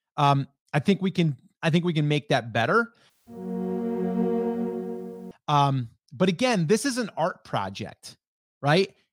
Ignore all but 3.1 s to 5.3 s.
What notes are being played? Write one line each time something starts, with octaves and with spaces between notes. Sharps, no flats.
F#3 A#3